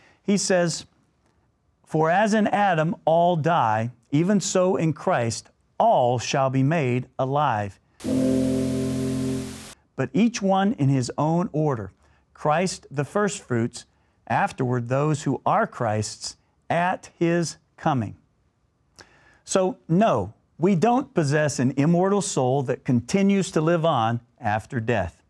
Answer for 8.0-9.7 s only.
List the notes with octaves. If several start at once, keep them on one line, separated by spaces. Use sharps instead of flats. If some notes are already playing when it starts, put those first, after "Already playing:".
F1 C3 C5